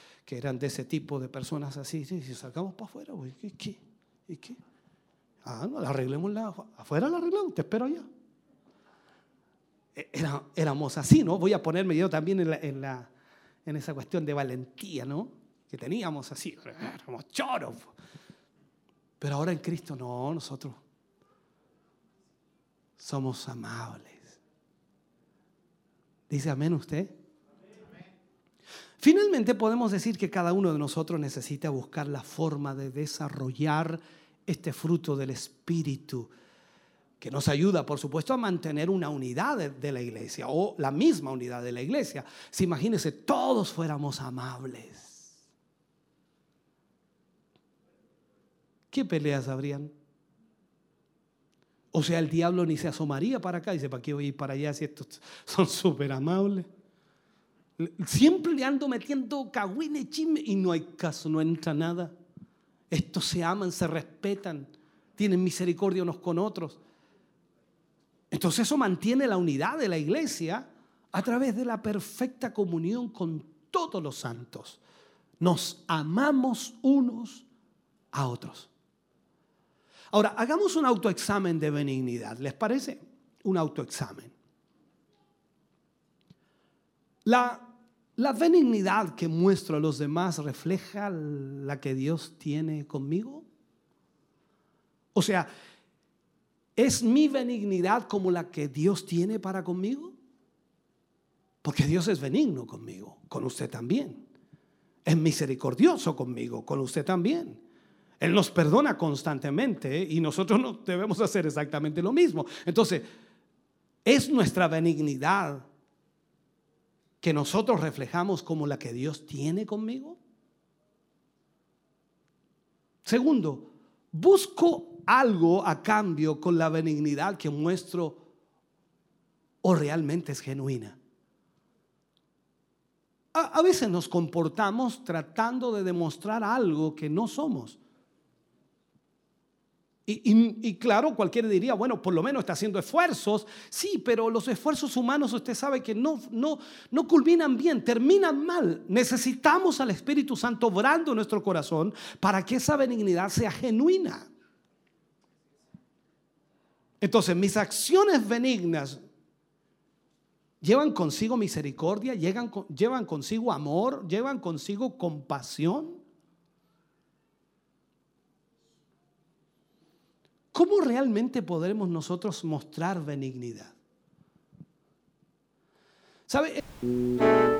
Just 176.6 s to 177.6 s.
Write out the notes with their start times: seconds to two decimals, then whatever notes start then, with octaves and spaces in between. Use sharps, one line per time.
176.82 B2
177.20 B2 G#3 A3 D4 A4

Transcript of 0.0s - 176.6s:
que eran de ese tipo de personas así. Sí, si sacamos para afuera, güey, ¿qué, qué? ¿Y qué? Ah, no, la arreglemos la, afuera la arreglamos, te espero allá. E- Era, éramos así, ¿no? Voy a ponerme yo también en, la, en, la- en esa cuestión de valentía, ¿no? Que teníamos así, éramos choros. Pero ahora en Cristo no, nosotros somos amables. ¿Dice amén usted? Finalmente podemos decir que cada uno de nosotros necesita buscar la forma de desarrollar este fruto del Espíritu, que nos ayuda, por supuesto, a mantener una unidad de, la iglesia o la misma unidad de la iglesia. Si imagínense, todos fuéramos amables. ¿Qué peleas habrían? O sea, el diablo ni se asomaría para acá y dice, ¿para qué voy a ir para allá si estos son súper amables? Siempre le ando metiendo cagüines, chisme y no hay caso, no entra nada. Estos se aman, se respetan, tienen misericordia unos con otros. Entonces eso mantiene la unidad de la iglesia a través de la perfecta comunión con todos los santos. Nos amamos unos a otros. Ahora, hagamos un autoexamen de benignidad. ¿Les parece? Un autoexamen. La benignidad que muestro a los demás refleja la que Dios tiene conmigo. O sea, ¿es mi benignidad como la que Dios tiene para conmigo? Porque Dios es benigno conmigo, con usted también. Es misericordioso conmigo, con usted también. Él nos perdona constantemente y nosotros no debemos hacer exactamente lo mismo. Entonces, ¿es nuestra benignidad que nosotros reflejamos como la que Dios tiene conmigo? Segundo, busco algo a cambio con la benignidad que muestro o realmente es genuina. A, a veces nos comportamos tratando de demostrar algo que no somos. Y, claro, cualquiera diría, bueno, por lo menos está haciendo esfuerzos. Sí, pero los esfuerzos humanos usted sabe que no, no, culminan bien, terminan mal. Necesitamos al Espíritu Santo obrando en nuestro corazón para que esa benignidad sea genuina. Entonces, mis acciones benignas llevan consigo misericordia, llevan consigo amor, llevan consigo compasión. ¿Cómo realmente podremos nosotros mostrar benignidad? ¿Sabe?